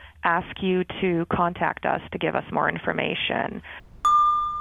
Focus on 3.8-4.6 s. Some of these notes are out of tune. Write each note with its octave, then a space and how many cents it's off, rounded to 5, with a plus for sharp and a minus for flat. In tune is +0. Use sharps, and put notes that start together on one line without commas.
D6 +35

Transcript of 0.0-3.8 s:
ask you to contact us to give us more information